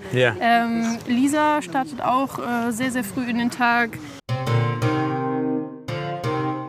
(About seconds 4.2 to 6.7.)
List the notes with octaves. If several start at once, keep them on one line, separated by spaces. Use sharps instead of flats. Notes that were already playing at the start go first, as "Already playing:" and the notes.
C3
A#2 D3
C3 D#3
D3 F3
C3 D#3